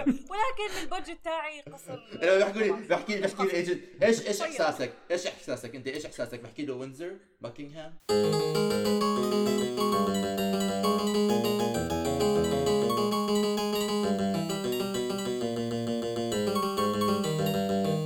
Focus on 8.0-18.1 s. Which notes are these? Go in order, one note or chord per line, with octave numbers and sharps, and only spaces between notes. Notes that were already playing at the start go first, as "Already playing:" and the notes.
G#2 G#4
D#3
G#4
D#3
G#3 A#4
G#2 A#4
G#3 B4
G#3 C#5
B2
D#5
G#3
B2 E5
B5
B2
G#3 C#6
G2 C#6
G2
B5
G2
G2 A#5
G3
B5
G2
G#3 C#6
G#3
B5
G#3
A#2 G#5
G#3 A#5
A#2 G#5
E2 G5
E2 G#5
C#3 G5
G#3 G5
E2
B5
C#3
G#3 B5
A#2
C#6
G#3
G#3 C#6
G#3
B5
G#3
G#3 G#5
G#3 A#5
B5
G#3
G2
G2
E3
G3 B5
B2
A#5
G3
B2 B5
G3
B5
B2
A#2
A#2
A#2
A#2
A#2
A#2
G#2 B5
G3
C#6
G3
G#2 C#6
G#2
C#6
G3
D#3 B5
G2
A#5
G2
G2
D#3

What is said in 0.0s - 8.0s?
ولكن ال budget تاعي قصر لو بيحكوا لي بحكي بحكي لي agent إيش إيش طيب. إحساسك؟ إيش إحساسك؟ أنت إيش إحساسك؟ بحكي له وينزر باكنغهام